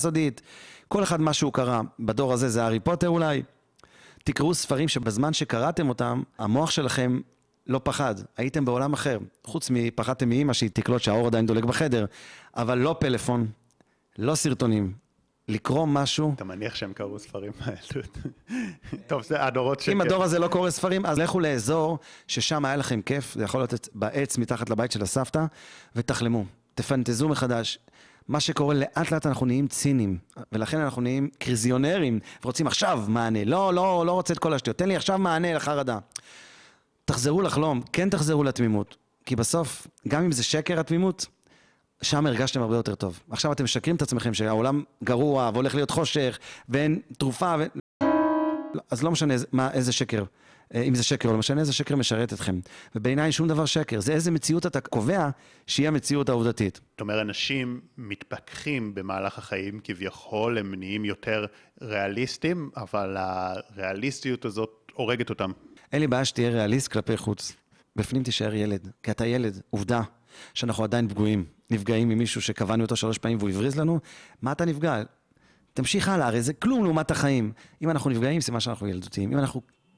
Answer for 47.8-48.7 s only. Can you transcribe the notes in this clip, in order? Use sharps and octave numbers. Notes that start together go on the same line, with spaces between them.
C#4 D#4 E4